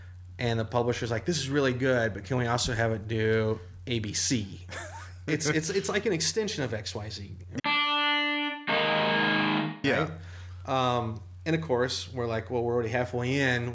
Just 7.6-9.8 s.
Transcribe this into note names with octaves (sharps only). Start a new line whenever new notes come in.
D4
D#3 G#3 A#3 D#4